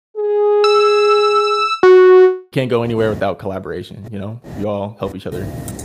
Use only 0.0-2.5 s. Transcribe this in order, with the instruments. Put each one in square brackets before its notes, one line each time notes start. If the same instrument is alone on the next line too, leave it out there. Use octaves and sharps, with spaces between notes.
[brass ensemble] G#4
[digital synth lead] E6
F#4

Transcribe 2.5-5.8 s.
can't go anywhere without collaboration, you know, we all help each other